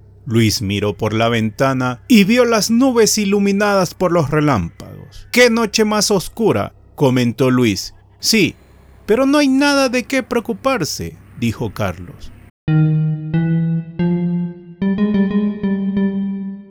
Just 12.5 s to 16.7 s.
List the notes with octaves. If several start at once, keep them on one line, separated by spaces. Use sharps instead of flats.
D#3
E3
F3
G3
G#3
G3
G#3
G3
G3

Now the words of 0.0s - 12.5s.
Luis miró por la ventana y vio las nubes iluminadas por los relámpagos. ¡Qué noche más oscura! comentó Luis. Sí, pero no hay nada de qué preocuparse, dijo Carlos.